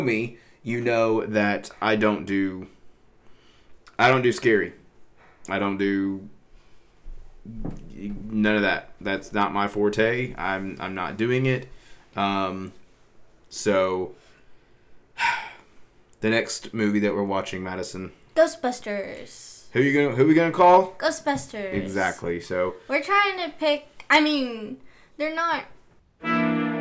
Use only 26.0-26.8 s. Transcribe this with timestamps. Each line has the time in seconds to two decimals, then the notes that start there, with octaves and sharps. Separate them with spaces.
26.24 E3 A#3 D4 E4